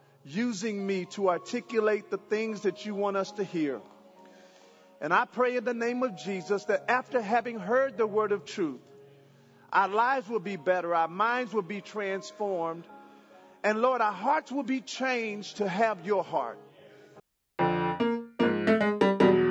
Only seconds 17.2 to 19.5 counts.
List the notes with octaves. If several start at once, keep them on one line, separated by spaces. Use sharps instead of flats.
F2 D3 F3
A#3
G#2 F3 A#3
A3
G#3
G3
E2 B2 F#3 G3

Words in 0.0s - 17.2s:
using me to articulate the things that you want us to hear. And I pray in the name of Jesus that after having heard the word of truth, our lives will be better, our minds will be transformed, and Lord, our hearts will be changed to have your heart.